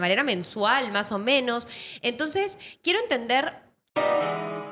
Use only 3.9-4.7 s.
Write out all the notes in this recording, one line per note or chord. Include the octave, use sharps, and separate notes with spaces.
A#2 G3 B3 D#4 D5 A#5
E3 G#3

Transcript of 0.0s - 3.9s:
manera mensual, más o menos. Entonces, quiero entender